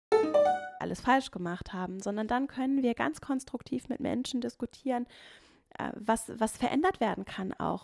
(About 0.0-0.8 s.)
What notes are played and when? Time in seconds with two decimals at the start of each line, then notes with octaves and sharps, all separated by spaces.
0.12 A4
0.23 D#4
0.34 D5
0.45 F#5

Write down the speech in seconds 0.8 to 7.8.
alles falsch gemacht haben, sondern dann können wir ganz konstruktiv mit Menschen diskutieren, was, was verändert werden kann auch.